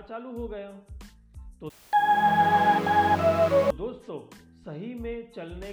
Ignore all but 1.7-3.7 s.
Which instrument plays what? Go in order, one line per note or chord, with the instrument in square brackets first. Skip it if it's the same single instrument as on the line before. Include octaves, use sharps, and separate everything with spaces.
[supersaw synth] F#2 E3 G#3 [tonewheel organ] G#5
[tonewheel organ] G#5
E5
C#5